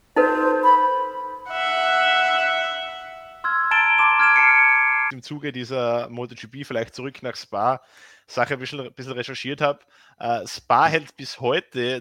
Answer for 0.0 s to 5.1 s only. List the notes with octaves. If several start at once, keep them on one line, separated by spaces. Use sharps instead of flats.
D#4 A4 B4 C5
B5
E5 F#5
C6 E6 F6 G#6
A5 A#5 A6 D7 E7 G7
A5 C6 D6 E7
F6 G#6 D7 E7
A5 C7 C#7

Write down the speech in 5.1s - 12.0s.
im Zuge dieser MotoGP vielleicht zurück nach Spa Sache ein bisschen, ein bisschen recherchiert habe. Uh, Spa hält bis heute